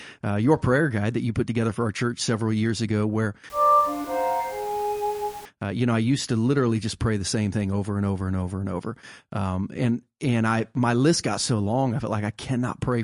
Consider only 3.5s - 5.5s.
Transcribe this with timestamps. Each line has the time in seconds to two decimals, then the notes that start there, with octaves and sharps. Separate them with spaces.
3.51 C5 D5 A#5 D6
3.85 D4 F5 C6
4.06 C5 F5 F#5 A#5
4.49 G#4 G#5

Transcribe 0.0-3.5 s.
uh, your prayer guide that you put together for our church several years ago where